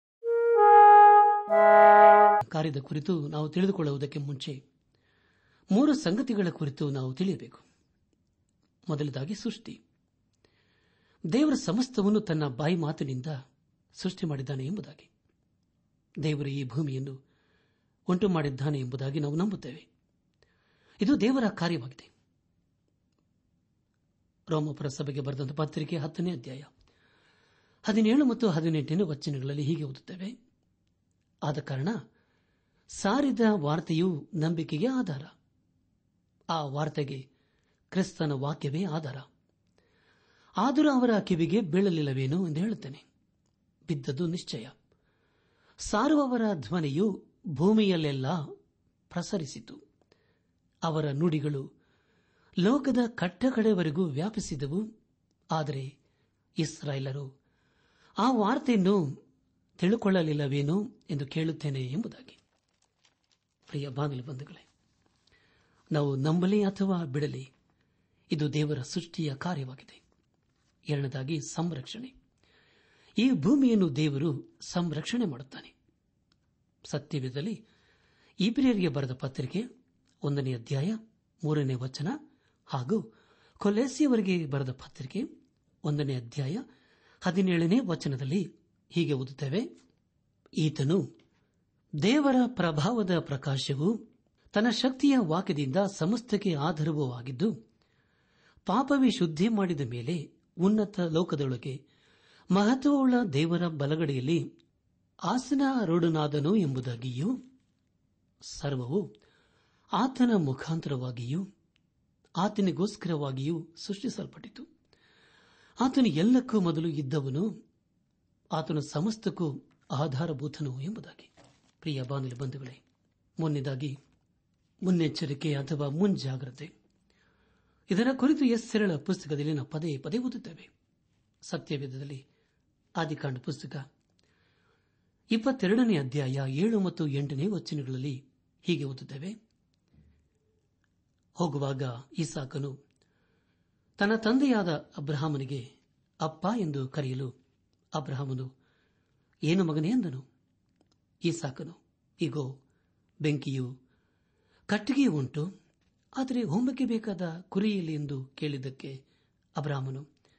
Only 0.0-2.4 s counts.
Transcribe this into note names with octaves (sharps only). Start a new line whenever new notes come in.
A#4
G#4
G#3 E5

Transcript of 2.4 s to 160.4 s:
ಕಾರ್ಯದ ಕುರಿತು ನಾವು ತಿಳಿದುಕೊಳ್ಳುವುದಕ್ಕೆ ಮುಂಚೆ ಮೂರು ಸಂಗತಿಗಳ ಕುರಿತು ನಾವು ತಿಳಿಯಬೇಕು. ಮೊದಲದಾಗಿ ಸೃಷ್ಟಿ. ದೇವರ ಸಮಸ್ತವನ್ನು ತನ್ನ ಬಾಯಿ ಮಾತಿನಿಂದ ಸೃಷ್ಟಿ ಮಾಡಿದ್ದಾನೆ ಎಂಬುದಾಗಿ. ದೇವರು ಈ ಭೂಮಿಯನ್ನು ಉಂಟು ಮಾಡಿದ್ದಾನೆ ಎಂಬುದಾಗಿ ನಾವು ನಂಬುತ್ತೇವೆ. ಇದು ದೇವರ ಕಾರ್ಯವಾಗಿದೆ. ರೋಮಪುರ ಸಭೆಗೆ ಬರೆದಂತ ಪತ್ರಿಕೆ ಹತ್ತನೇ ಅಧ್ಯಾಯ. ಹದಿನೇಳು ಮತ್ತು ಹದಿನೆಂಟನೇ ವಚನಗಳಲ್ಲಿ ಹೀಗೆ ಓದುತ್ತೇವೆ. ಆದ ಕಾರಣ ಸಾರಿದ ವಾರ್ತೆಯು ನಂಬಿಕೆಗೆ ಆಧಾರ. ಆ ವಾರ್ತೆಗೆ ಕ್ರಿಸ್ತನ ವಾಕ್ಯವೇ ಆಧಾರ. ಆದರೂ ಅವರ ಕಿವಿಗೆ ಬೀಳಲಿಲ್ಲವೇನು ಎಂದು ಹೇಳುತ್ತೇನೆ. ಬಿದ್ದದ್ದು ನಿಶ್ಚಯ. ಸಾರುವವರ ಧ್ವನಿಯು ಭೂಮಿಯಲ್ಲೆಲ್ಲ ಪ್ರಸರಿಸಿತು. ಅವರ ನುಡಿಗಳು ಲೋಕದ ಕಟ್ಟಕಡೆವರೆಗೂ ವ್ಯಾಪಿಸಿದವು. ಆದರೆ ಇಸ್ರಾಯೇಲರು ಆ ವಾರ್ತೆಯನ್ನು ತಿಳುಕೊಳ್ಳಲಿಲ್ಲವೇನೋ ಎಂದು ಕೇಳುತ್ತೇನೆ ಎಂಬುದಾಗಿ. ಪ್ರಿಯ ಬಾಗಿಲು ಬಂಧುಗಳೇ ನಾವು ನಂಬಲಿ ಅಥವಾ ಬಿಡಲಿ? ಇದು ದೇವರ ಸೃಷ್ಟಿಯ ಕಾರ್ಯವಾಗಿದೆ. ಎರಡನೇದಾಗಿ ಸಂರಕ್ಷಣೆ. ಈ ಭೂಮಿಯನ್ನು ದೇವರು ಸಂರಕ್ಷಣೆ ಮಾಡುತ್ತಾನೆ. ಸತ್ಯವಿದ್ದಲ್ಲಿ ಇಬ್ರಿಯರಿಗೆ ಬರೆದ ಪತ್ರಿಕೆ ಒಂದನೇ ಅಧ್ಯಾಯ ಮೂರನೇ ವಚನ ಹಾಗೂ ಕೊಲೆಸಿಯವರಿಗೆ ಬರೆದ ಪತ್ರಿಕೆ ಒಂದನೇ ಅಧ್ಯಾಯ ಹದಿನೇಳನೇ ವಚನದಲ್ಲಿ ಹೀಗೆ ಓದುತ್ತೇವೆ, ಈತನು ದೇವರ ಪ್ರಭಾವದ ಪ್ರಕಾಶವು ತನ್ನ ಶಕ್ತಿಯ ವಾಕ್ಯದಿಂದ ಸಮಸ್ತಕ್ಕೆ ಆಧಾರವಾಗಿದ್ದು, ಪಾಪವೇ ಶುದ್ಧಿ ಮಾಡಿದ ಮೇಲೆ ಉನ್ನತ ಲೋಕದೊಳಗೆ ಮಹತ್ವವುಳ್ಳ ದೇವರ ಬಲಗಡೆಯಲ್ಲಿ ಆಸನಾರೂಢನಾದನು ಎಂಬುದಾಗಿಯೂ, ಸರ್ವವು ಆತನ ಮುಖಾಂತರವಾಗಿಯೂ, ಆತನಿಗೋಸ್ಕರವಾಗಿಯೂ ಸೃಷ್ಟಿಸಲ್ಪಟ್ಟಿತು. ಆತನು ಎಲ್ಲಕ್ಕೂ ಮೊದಲು ಇದ್ದವನು, ಆತನು ಸಮಸ್ತಕ್ಕೂ ಆಧಾರಭೂತನು ಎಂಬುದಾಗಿ. ಪ್ರಿಯ ಬಾನುಲಿ ಬಂಧುಗಳೇ, ಮೊನ್ನೆದಾಗಿ ಮುನ್ನೆಚ್ಚರಿಕೆ ಅಥವಾ ಮುಂಜಾಗ್ರತೆ. ಇದರ ಕುರಿತು ಎಸ್ ಸರಳ ಪುಸ್ತಕದಲ್ಲಿ ನಾವು ಪದೇ ಪದೇ ಓದುತ್ತೇವೆ. ಸತ್ಯವೇದದಲ್ಲಿ ಆದಿಕಾಂಡ ಪುಸ್ತಕ. ಇಪ್ಪತ್ತೆರಡನೇ ಅಧ್ಯಾಯ ಏಳು ಮತ್ತು ಎಂಟನೇ ವಚನಗಳಲ್ಲಿ ಹೀಗೆ ಓದುತ್ತೇವೆ. ಹೋಗುವಾಗ ಇಸಾಕನು ತನ್ನ ತಂದೆಯಾದ ಅಬ್ರಹಾಮನಿಗೆ, ಅಪ್ಪ ಎಂದು ಕರೆಯಲು ಅಬ್ರಹಾಮನು, ಏನು ಮಗನೇ? ಎಂದನು ಈಸಾಕನು ಈಗೋ ಬೆಂಕಿಯು ಕಟ್ಟಿಗೆಯೂ ಉಂಟು. ಆದರೆ ಹೋಮಕ್ಕೆ ಬೇಕಾದ ಕುರಿಯಲ್ಲಿ ಎಂದು ಕೇಳಿದ್ದಕ್ಕೆ ಅಬ್ರಾಹ್ಮನು